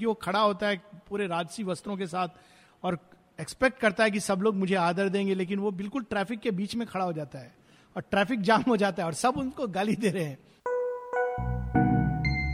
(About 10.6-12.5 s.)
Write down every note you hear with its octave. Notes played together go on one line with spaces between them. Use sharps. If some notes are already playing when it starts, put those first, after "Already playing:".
B4
B4 F#5
B1
C2 B2 D#3 F#5
C#2 C7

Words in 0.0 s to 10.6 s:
वो खड़ा होता है पूरे राजसी वस्त्रों के साथ और एक्सपेक्ट करता है कि सब लोग मुझे आदर देंगे, लेकिन वो बिल्कुल ट्रैफ़िक के बीच में खड़ा हो जाता है और ट्रैफ़िक जाम हो जाता है और सब उनको गाली दे रहे हैं।